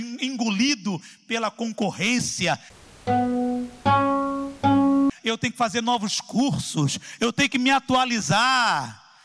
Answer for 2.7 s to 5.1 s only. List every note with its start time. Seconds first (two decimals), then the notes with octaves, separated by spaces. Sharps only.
3.07 B3
3.86 C#4
4.64 C#4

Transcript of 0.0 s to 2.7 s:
engolido pela concorrência.